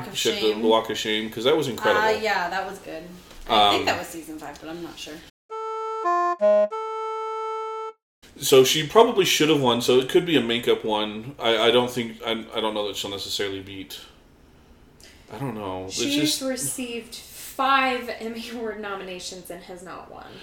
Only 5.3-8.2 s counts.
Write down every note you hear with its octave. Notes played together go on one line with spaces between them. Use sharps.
A4
F4
G#3
A4